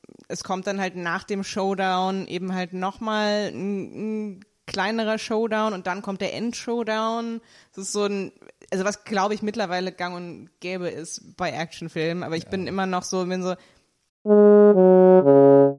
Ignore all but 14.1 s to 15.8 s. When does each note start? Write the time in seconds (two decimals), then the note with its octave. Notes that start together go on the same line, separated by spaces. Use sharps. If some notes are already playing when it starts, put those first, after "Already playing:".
14.27 G#3
14.75 F#3
15.23 C#3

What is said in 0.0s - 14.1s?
es kommt dann halt nach dem Showdown eben halt nochmal ein, ein kleinerer Showdown und dann kommt der Endshowdown. Das ist so ein, also was glaube ich mittlerweile gang und gäbe ist bei Actionfilmen, aber ich bin immer noch so, bin so,